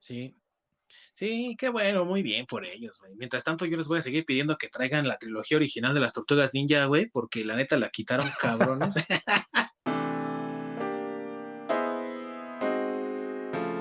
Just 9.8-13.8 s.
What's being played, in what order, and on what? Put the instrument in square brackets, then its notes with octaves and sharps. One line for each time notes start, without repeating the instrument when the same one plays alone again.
[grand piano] C3 E3 A3 D4
A#3 D4 G4
B3 E4 G#4 C5 D#5
G#3 C4 D#4 F#4
C#3 F3 A3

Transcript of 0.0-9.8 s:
Sí. Sí, qué bueno, muy bien por ellos, güey. Mientras tanto, yo les voy a seguir pidiendo que traigan la trilogía original de las Tortugas Ninja, güey, porque la neta la quitaron cabrones.